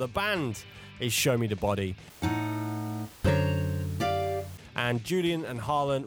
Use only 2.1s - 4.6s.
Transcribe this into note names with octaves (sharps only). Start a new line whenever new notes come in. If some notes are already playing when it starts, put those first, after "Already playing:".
A2 D#4 F#5
F#2 D3 C5 C#5 A#5
G4 D5 F5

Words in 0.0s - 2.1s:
The band is Show Me the Body,